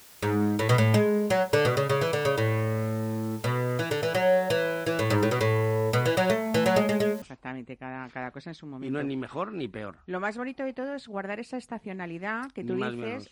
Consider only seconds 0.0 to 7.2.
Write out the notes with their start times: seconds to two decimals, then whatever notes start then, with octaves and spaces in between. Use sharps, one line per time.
0.22 G#2
0.59 A2
0.69 B2
0.78 A2
0.94 G#3
1.30 F#3
1.53 D3
1.65 B2
1.77 C#3
1.89 C#3
2.01 E3
2.13 D3
2.25 C#3
2.38 A2
3.44 B2
3.79 E3
3.91 D3
4.03 E3
4.15 F#3
4.50 E3
4.86 E3
4.99 A2
5.10 G#2
5.23 A2
5.31 B2
5.41 A2
5.93 B2
6.06 E3
6.17 F#3
6.30 A3
6.54 E3
6.66 F#3
6.76 G#3
6.89 G#3
7.00 G#3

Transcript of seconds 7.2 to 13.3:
Exactamente, cada, cada cosa en su momento. Y no es ni mejor ni peor. Lo más bonito de todo es guardar esa estacionalidad que tú dices.